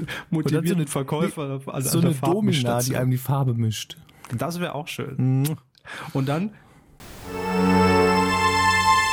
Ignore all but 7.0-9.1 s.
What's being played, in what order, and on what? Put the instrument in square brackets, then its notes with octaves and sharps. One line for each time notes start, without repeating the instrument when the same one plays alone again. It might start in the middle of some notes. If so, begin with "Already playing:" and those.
[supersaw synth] F#2 A4 E7
A5 C6 A6 E7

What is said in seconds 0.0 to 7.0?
motivierten so Verkäufer an, so eine Domina, die einem die Farbe mischt. Das wäre auch schön. Und dann